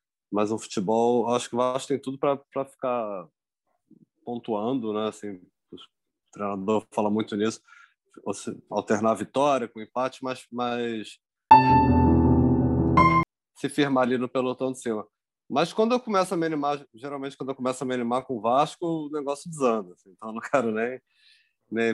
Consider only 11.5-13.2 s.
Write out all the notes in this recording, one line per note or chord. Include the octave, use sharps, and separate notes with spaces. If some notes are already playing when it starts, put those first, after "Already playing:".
C3 A5
E1
E2
E3
C3
E1
E2
E3
E3 C6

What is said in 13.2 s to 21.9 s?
se firmar ali no pelotão de cima. Mas quando eu começo a me animar, geralmente quando eu começo a me animar com o Vasco, o negócio desanda. Assim, então eu não quero nem, né?